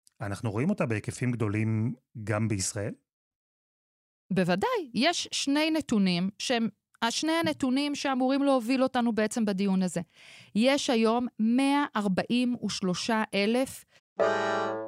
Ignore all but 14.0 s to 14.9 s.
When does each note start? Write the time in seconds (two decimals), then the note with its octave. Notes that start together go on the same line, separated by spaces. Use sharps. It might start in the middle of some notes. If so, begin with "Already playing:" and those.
14.20 A2 G3 G#3 D5 E5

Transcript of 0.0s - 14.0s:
אנחנו רואים אותה בהיקפים גדולים גם בישראל? בוודאי, יש שני נתונים שהם שני הנתונים שאמורים להוביל אותנו בעצם בדיון הזה. יש היום 143 אלף